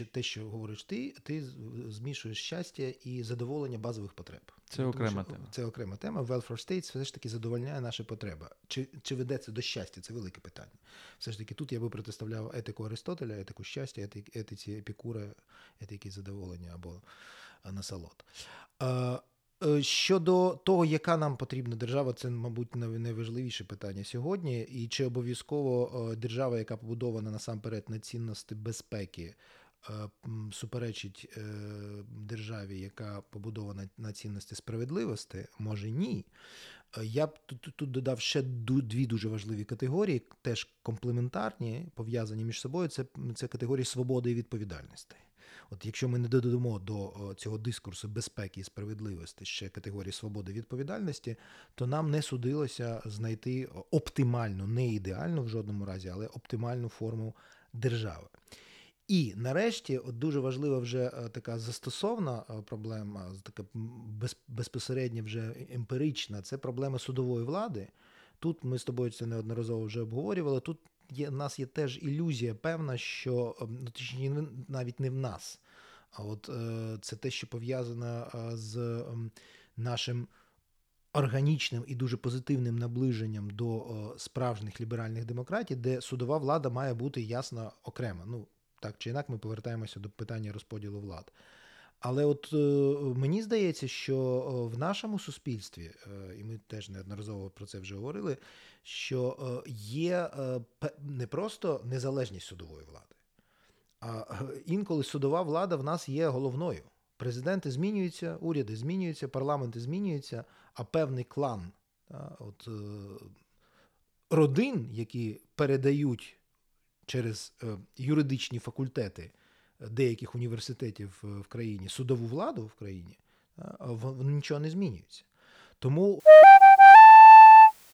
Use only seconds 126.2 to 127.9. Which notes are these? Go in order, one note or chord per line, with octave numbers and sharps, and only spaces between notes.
D#5
G5
G5
G5
A5